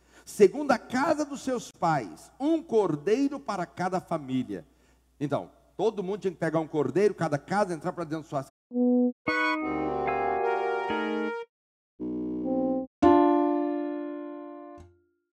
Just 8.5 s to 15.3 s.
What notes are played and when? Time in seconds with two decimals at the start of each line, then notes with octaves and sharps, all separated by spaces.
8.74 B3
9.28 D#4 B4 D#5 C#6
9.62 D2 A#2 C4 F#4 G4
10.07 F5 G#5 E6
10.43 A#4
10.90 A3 D#4 G#4
12.00 B1
12.44 C4
13.02 D4 F4